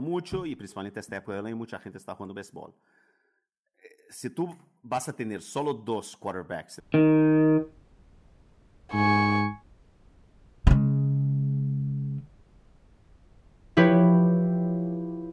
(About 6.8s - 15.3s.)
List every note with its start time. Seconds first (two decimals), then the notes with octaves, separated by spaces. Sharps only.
6.94 D#3
8.94 G#2 G#5 C#6
10.67 C#3 G#3
13.77 F3 E4 G4 B4 C#5